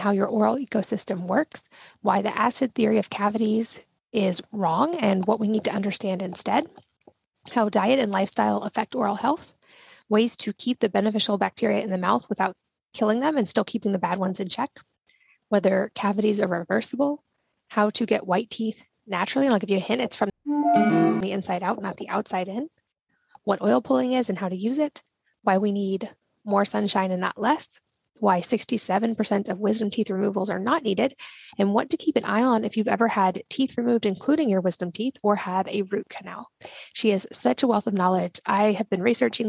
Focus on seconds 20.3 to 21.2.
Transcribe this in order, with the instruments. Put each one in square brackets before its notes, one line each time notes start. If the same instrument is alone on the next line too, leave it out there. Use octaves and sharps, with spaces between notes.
[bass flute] D4
F5
[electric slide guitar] G#3 [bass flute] A3
[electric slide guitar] E3 F#4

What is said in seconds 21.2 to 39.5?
the inside out, not the outside in, what oil pulling is and how to use it, why we need more sunshine and not less, why 67% of wisdom teeth removals are not needed, and what to keep an eye on if you've ever had teeth removed, including your wisdom teeth, or had a root canal. She has such a wealth of knowledge. I have been researching